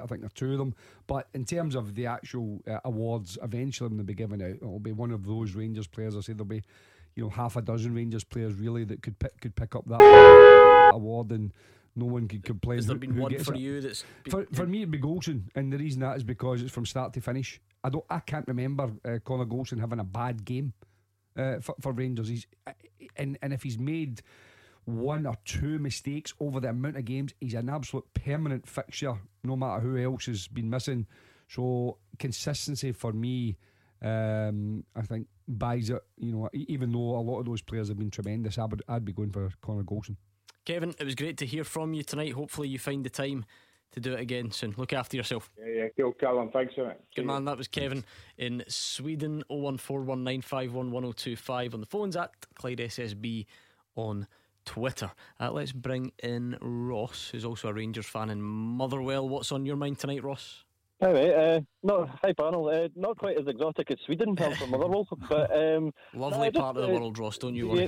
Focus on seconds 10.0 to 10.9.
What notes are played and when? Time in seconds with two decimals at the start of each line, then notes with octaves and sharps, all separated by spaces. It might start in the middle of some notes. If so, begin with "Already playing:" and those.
Already playing: G#4
10.13 B4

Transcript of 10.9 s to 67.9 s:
award and no one could complain. Has there been one for it. you that's been, for, for me it'd be Goldson, and the reason that is because it's from start to finish. I don't, I can't remember uh, Connor Goldson having a bad game uh, for, for Rangers. He's uh, and and if he's made one or two mistakes over the amount of games, he's an absolute permanent fixture. No matter who else has been missing, so consistency for me. Um, I think buys it. You know, even though a lot of those players have been tremendous, I would I'd be going for Connor Goldson. Kevin, it was great to hear from you tonight. Hopefully, you find the time to do it again soon. Look after yourself. Yeah, yeah, cool, Callum. Thanks so much. Good man. That was Kevin in Sweden. 01419511025 on the phones at Clyde SSB on Twitter. Uh, let's bring in Ross, who's also a Rangers fan in Motherwell. What's on your mind tonight, Ross? Hi, mate. Uh, no, hi, panel. Uh, not quite as exotic as Sweden, come from Motherwell, but um, lovely part of the uh, world, Ross. Don't you worry.